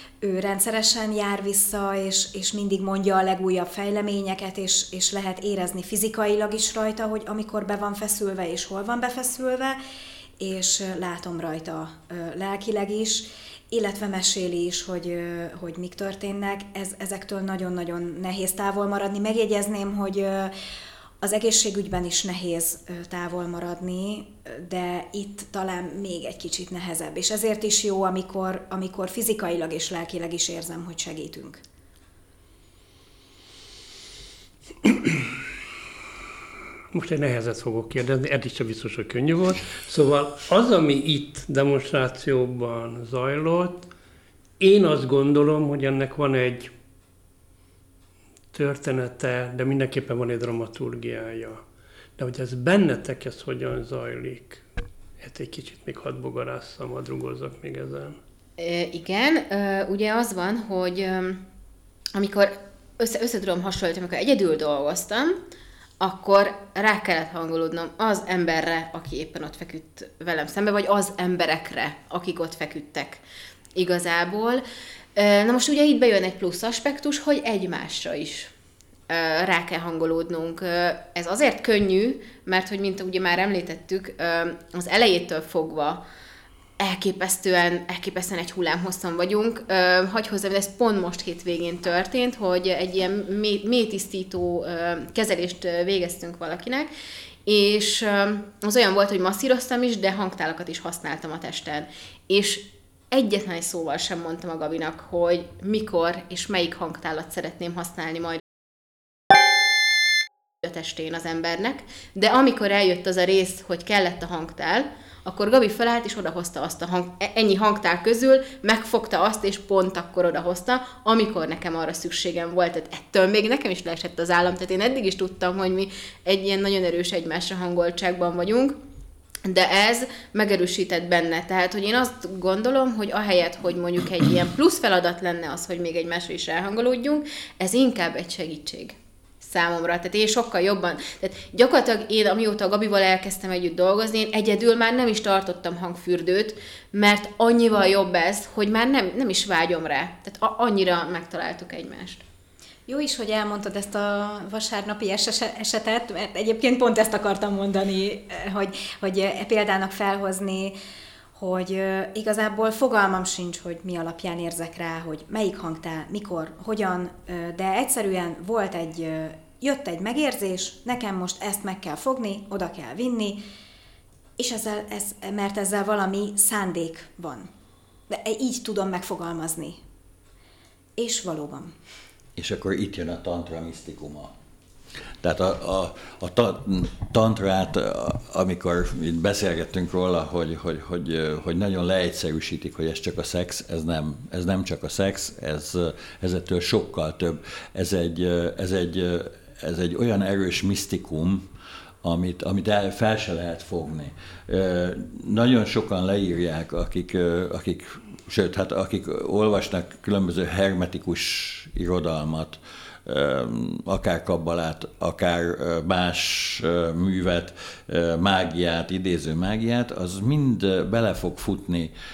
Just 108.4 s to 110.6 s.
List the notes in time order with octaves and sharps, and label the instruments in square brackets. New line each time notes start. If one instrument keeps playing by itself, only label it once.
[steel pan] G5 G#5 [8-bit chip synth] A6 C7